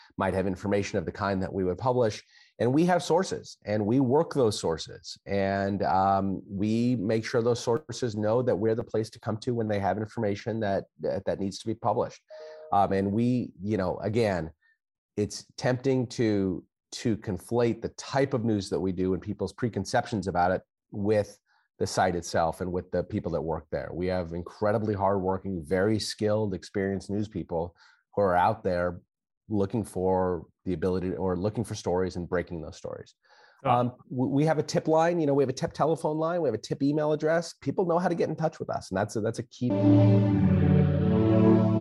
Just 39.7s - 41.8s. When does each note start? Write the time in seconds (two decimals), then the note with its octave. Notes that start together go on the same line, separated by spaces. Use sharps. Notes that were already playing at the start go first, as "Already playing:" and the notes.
Already playing: A2 G3 D4
40.22 F#2 D3 F#3
40.92 A2 F#3 A3 E4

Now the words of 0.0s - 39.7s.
might have information of the kind that we would publish. And we have sources, and we work those sources, and um, we make sure those sources know that we're the place to come to when they have information that that, needs to be published. Um, and we, you know, again, it's tempting to to conflate the type of news that we do and people's preconceptions about it with the site itself and with the people that work there. We have incredibly hardworking, very skilled, experienced news people who are out there looking for the ability or looking for stories and breaking those stories. Oh. Um, we have a tip line, you know, we have a tip telephone line, we have a tip email address. People know how to get in touch with us, and that's a, that's a key